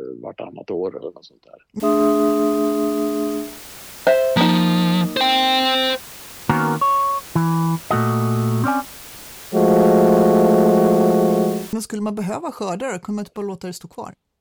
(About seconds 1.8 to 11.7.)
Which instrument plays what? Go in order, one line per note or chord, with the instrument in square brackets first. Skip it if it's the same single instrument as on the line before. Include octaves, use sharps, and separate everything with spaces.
[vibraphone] A3 D4 G#4 E5 C6 D#6
[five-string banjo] C5 E5
[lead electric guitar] F3 [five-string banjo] A#3 D#4
[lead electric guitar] C5 G5
[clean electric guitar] D#3 A#3 B3 C#4 F#4 A#4
C#5
E3
A#2 A3 F#4 D#5
C4 C#4 D5 G#5
[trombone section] F3 G#3 A3 F#4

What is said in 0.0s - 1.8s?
vartannat år eller något sånt där.